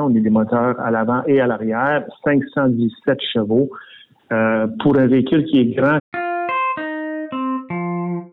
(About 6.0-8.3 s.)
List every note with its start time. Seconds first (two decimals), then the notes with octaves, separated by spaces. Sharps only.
6.14 F4
6.49 C5
6.77 D#4
7.32 C4
7.70 F3